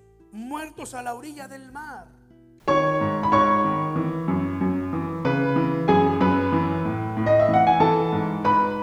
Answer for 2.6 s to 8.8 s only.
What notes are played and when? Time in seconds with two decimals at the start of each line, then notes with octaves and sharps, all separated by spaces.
2.68 D#3 C#5 C#6
3.01 G#2
3.23 B5
3.32 G#2 C#5 C#6
3.64 D#3
3.96 E3
4.28 F#2
4.61 F#2
4.93 E3
5.25 C#3 B4 B5
5.56 E3
5.88 F#2 G#4 G#5
6.20 F#2 B4 B5
6.52 E3
6.85 A2
7.17 A2
7.26 D#5
7.40 E5
7.48 E3
7.54 F#5
7.67 G#5
7.80 E3 A4 A5
8.12 G#2
8.44 G#2 B4 B5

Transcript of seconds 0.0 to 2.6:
muertos a la orilla del mar.